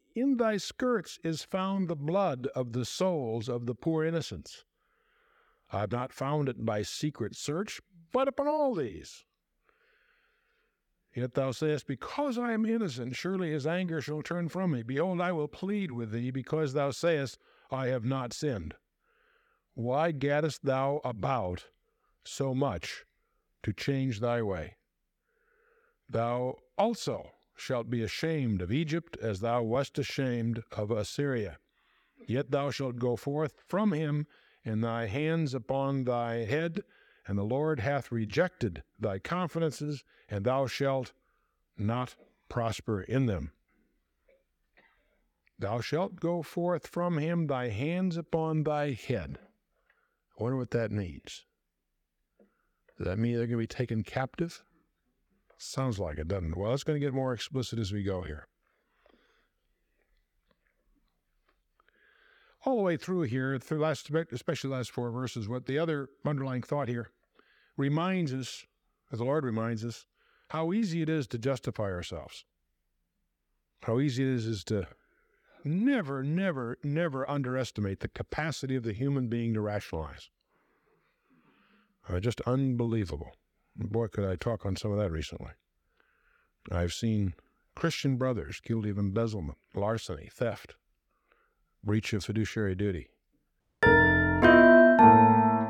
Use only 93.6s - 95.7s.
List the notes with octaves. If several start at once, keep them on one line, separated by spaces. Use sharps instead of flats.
F1 A#4 A6
B3 E4 F4 D#5 E5 G6
A2 A#3 A5